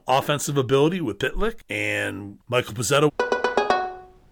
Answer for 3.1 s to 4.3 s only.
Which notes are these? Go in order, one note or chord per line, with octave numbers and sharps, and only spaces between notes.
B4
B4
B4
G#4
F#4